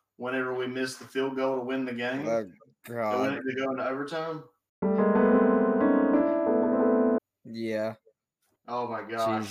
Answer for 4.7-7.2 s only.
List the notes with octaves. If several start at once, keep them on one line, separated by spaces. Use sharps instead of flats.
G3 A3
G#3 A#3
A3 B3
A#3 C4
C#4 D#4
D4 E4
A3 B3
A3 B3
C4
A3 B3